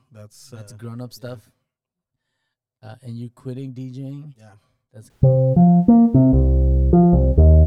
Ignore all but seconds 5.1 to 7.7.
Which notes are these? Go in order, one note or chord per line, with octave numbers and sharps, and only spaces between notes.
C3
F3
A#3
C3
C2
F3
C2
D#2